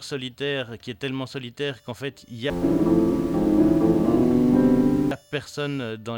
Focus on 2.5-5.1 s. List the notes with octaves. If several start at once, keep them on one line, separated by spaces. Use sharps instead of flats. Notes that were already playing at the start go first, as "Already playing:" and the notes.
Already playing: F2
F#2 C#3 E3
G2
G#2
F2 A2
C#3 E3
F2 G#2
C#3 E3
F2 A2
G#2
A#2 C#3 E3
B2
D3
G3 C4
D3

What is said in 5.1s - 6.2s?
a personne dans